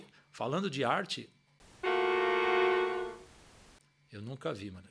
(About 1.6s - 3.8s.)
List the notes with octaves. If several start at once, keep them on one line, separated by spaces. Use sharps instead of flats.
A3 A#3 F4 F#4